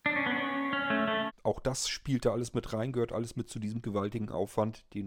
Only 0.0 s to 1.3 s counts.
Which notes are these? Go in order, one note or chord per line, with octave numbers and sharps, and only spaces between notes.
D4
C#4
B3
C#4
C#4
A3
A3